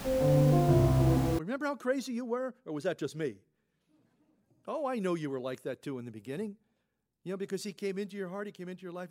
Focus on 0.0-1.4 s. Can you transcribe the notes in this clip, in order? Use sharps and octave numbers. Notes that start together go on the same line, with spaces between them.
C4
D3
B3
F4
C2
C3
E3
E3